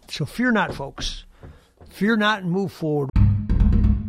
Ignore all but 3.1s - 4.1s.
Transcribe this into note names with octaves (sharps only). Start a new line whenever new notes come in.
G#2
F3
G#3
A#3
G#3